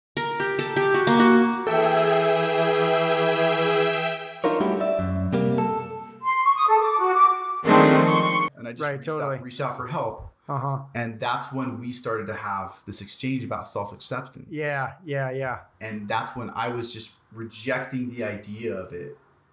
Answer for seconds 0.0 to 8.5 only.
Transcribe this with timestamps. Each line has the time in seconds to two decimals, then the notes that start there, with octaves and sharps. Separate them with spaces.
0.17 A#4
0.40 G4
0.59 A4
0.76 G4
0.94 F#4
1.07 A#3
1.19 F#4
1.67 E3 G#4 A4 E5 G5 E6
4.44 D4 D#4 F4 A#4 C#5
4.60 G3 A3 C#4 E4 F#4 G4
4.80 D5 E5
4.99 F#2
5.33 C3 G3 A#3
5.58 A4
6.22 C6
6.42 C#6
6.55 D#6
6.68 A4
6.80 D6
6.98 F#4
7.15 D6
7.65 D#3 F3 G#3 A3 C4 D4
8.07 C6 C#6 C#7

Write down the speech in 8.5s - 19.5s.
and I just right. reached, Totally. out, reached out for help. Uh huh. And that's when we started to have this exchange about self acceptance. Yeah. Yeah. Yeah. And that's when I was just rejecting the idea of it